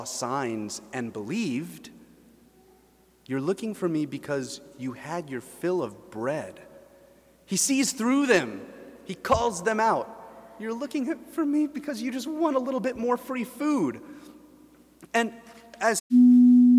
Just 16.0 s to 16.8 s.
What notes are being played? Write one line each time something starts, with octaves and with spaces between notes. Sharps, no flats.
B3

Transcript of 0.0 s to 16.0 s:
signs and believed. You're looking for me because you had your fill of bread. He sees through them, he calls them out. You're looking for me because you just want a little bit more free food. And as